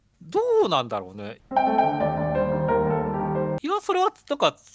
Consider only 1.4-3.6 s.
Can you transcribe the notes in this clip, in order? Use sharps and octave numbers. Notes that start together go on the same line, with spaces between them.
C4
G5
A3
G5
D3
D#2 D5
D#2
G3 C5
D#3
D#2 A#4
D#2 A4
G3
G4
D#3
C5